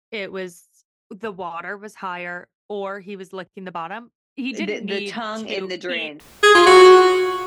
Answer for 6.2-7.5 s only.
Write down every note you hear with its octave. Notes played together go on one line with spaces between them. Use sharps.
G#4
F4
F#4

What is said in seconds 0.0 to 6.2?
it was the water was higher or he was licking the bottom. He didn't the need tongue to in the drain.